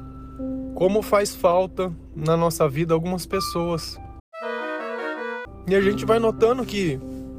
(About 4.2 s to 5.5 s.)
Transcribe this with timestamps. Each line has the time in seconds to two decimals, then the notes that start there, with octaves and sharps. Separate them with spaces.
4.34 E5
4.42 A#3 B4 D#5
4.60 D#4 F#4
4.79 A#3 C#5 E5
4.88 B4
4.97 D#4 F#4 A#4 C#5
5.16 A#3 B4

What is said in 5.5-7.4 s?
e a gente vai notando que